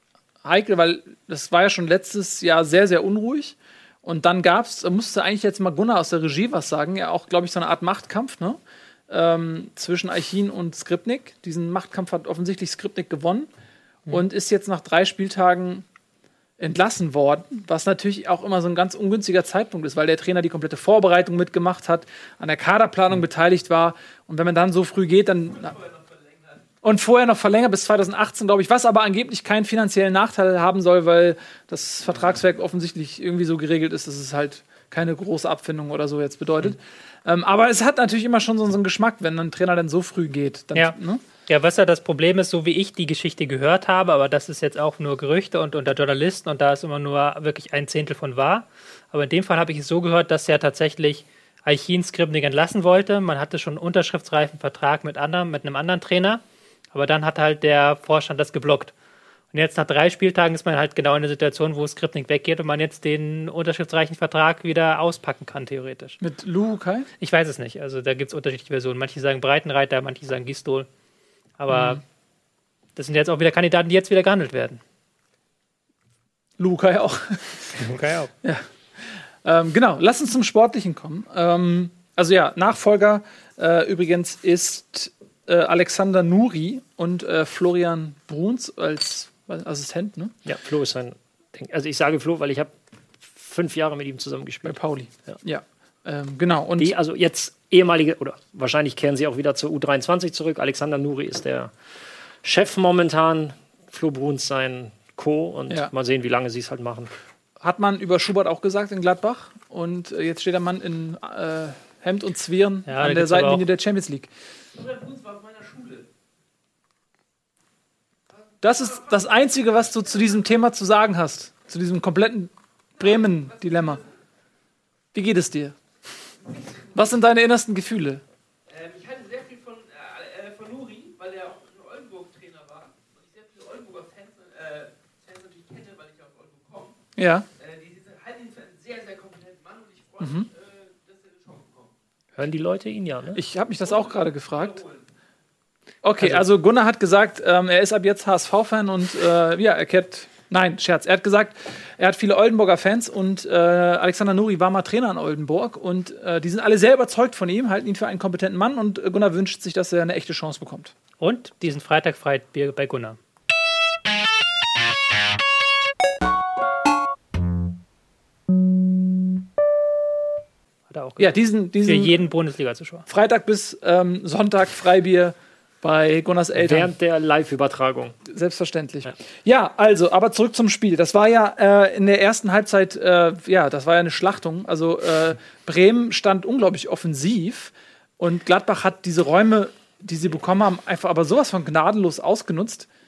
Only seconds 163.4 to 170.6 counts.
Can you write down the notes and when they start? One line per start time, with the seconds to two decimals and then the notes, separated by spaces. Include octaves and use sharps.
163.50 E5
164.07 G#3
164.25 A4
164.42 F5
164.64 A#5
164.76 A#2
164.91 C#5
165.12 G#2
165.40 C#5
165.61 C#5
166.00 C#5 F#5
166.21 B1 F#5 C#6
166.57 C#5 F5
166.86 D4 G#5 A5 C#6
167.34 F2
168.49 F#3
169.58 D5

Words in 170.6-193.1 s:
Hat er auch Ja, gesagt. diesen, Für diesen jeden Bundesliga-Zuschauer. Freitag bis ähm, Sonntag Freibier bei Gunnars Eltern. Während der Live-Übertragung. Selbstverständlich. Ja. also, aber zurück zum Spiel. Das war ja äh, in der ersten Halbzeit, äh, ja, das war ja eine Schlachtung. Also äh, Bremen stand unglaublich offensiv und Gladbach hat diese Räume, die sie bekommen haben, einfach aber sowas von gnadenlos ausgenutzt.